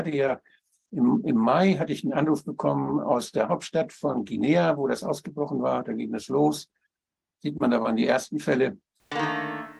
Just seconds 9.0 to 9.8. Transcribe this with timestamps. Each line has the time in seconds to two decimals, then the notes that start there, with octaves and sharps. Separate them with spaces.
9.11 D3
9.15 A#3
9.19 D#3
9.23 A3